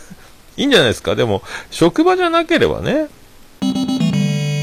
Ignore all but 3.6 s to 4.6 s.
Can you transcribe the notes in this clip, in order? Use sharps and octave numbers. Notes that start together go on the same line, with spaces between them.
G3 C4
G3 C4
G3 C4
E3 A3
D3 G3